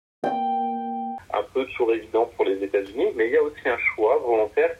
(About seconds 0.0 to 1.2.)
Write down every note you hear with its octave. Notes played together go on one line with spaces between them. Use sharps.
A#3 G5